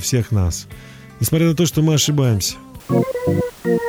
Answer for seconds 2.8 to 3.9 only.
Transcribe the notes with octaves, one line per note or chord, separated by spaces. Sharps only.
C3 F3 A#3 C#5
C5
B4
G2 D3 F3
F3 A#3 A#4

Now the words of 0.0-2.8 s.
всех нас. Несмотря на то, что мы ошибаемся,